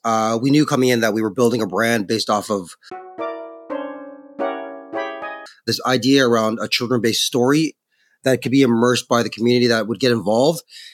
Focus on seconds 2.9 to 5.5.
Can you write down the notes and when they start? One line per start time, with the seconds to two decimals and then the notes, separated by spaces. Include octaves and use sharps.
2.91 F#4
3.18 E4 A#4 D5 D6
3.70 C#4 D4 C5 C#5
4.39 C#4 E4 G4 A#4 C#5 F#5
4.93 E4 G4 G#4 C#5 G5 B5
5.22 D#5 G#5